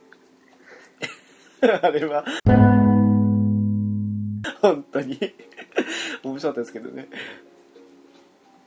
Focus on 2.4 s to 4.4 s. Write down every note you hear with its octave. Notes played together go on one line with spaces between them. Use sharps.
G#2 B3